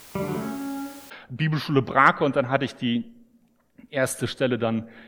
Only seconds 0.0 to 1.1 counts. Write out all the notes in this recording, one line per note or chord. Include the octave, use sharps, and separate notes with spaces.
G3
D3
F#3
A3
C#4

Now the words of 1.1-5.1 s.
Bibelschule Brake und dann hatte ich die erste Stelle dann